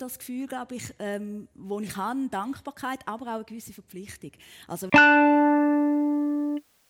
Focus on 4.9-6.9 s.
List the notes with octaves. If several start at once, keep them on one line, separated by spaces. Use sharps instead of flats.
D4 A5 F#6